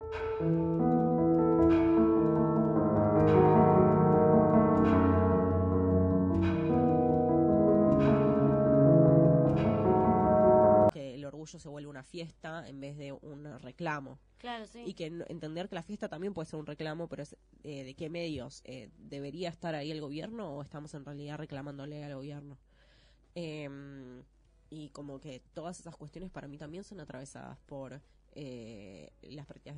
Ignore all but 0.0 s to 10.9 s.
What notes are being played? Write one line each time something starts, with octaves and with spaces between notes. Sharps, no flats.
A4
A4
E3
A4
B3
B3
E4
A4
E4
E4
A3
D#3
A3
A3
G#2
G#2
D#3
F#3
A3
F#3
D#3
D#3
A3
A3
F#2
F#2
F#2
F#2
F#2
F#2
F#2
F#2
E4
D#3
B3
D#3
D#3
E4
G#3
G#3
C#3
A3
C#3
D#4
C#3
E3
E3
E3
G#2
A3
F#3
A3
D#4
F#3
G#2